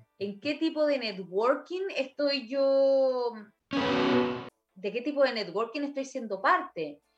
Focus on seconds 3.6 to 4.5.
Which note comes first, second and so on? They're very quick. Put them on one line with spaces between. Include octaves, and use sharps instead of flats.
C#4 B4 A#3 B3 F#4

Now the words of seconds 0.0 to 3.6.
¿en qué tipo de networking estoy yo,